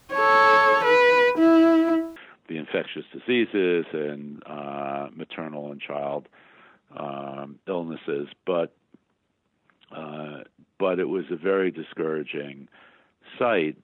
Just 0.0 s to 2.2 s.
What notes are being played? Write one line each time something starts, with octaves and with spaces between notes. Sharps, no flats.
A4 C#5
B4
E4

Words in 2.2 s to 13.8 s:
the infectious diseases and uh, maternal and child um, illnesses, but uh, but it was a very discouraging sight.